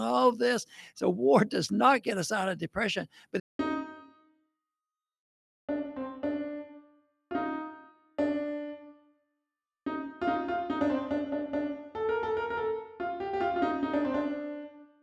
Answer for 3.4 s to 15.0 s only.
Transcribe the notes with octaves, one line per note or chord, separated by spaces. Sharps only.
D#4
D4
C4
D4
F4
D#4
D4
D#4
F4
D#4
F4
D#4
D4
C4
D4
D4
D4
A4
A#4
A4
A#4
A#4
A4
F4
G4
G4
F4
F4
D#4
D#4
D4
C4
D4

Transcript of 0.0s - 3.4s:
all of this. So war does not get us out of depression. But